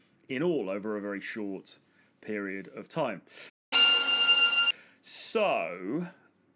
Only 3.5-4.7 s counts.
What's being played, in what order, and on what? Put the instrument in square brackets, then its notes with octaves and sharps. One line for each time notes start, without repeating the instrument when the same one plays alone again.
[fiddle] F6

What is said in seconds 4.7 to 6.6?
So